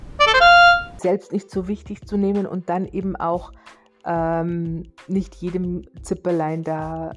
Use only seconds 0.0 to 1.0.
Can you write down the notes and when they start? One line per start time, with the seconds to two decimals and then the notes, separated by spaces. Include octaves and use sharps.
0.20 D5
0.27 A4
0.34 C5
0.41 F5